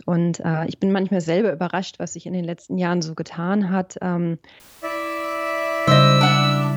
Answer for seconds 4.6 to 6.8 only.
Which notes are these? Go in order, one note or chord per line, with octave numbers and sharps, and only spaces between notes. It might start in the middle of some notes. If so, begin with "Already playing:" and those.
E4 D5 E5
C#3 G3 D#4 C5 D#5 E6
D4 F#5